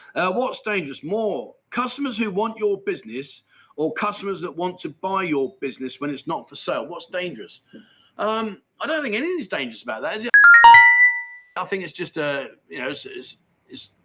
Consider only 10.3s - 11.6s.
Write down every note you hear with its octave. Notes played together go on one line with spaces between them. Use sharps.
G#6
F6
A#6
A#5
B6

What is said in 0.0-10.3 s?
Uh, what's dangerous more? Customers who want your business or customers that want to buy your business when it's not for sale. What's dangerous? Um, I don't think anything's dangerous about that, is it?